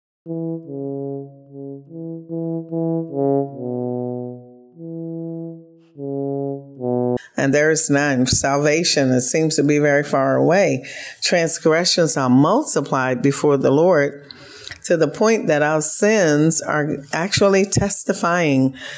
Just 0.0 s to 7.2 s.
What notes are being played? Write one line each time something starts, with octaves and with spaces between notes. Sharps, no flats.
E3
C#3
C#3
E3
E3
E3
C#3
B2
E3
C#3
B2